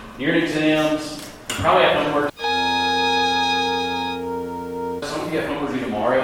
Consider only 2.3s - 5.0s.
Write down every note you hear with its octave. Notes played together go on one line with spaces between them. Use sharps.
F2 A#4 G#5 D#6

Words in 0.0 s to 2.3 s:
Near exams, you probably have homework.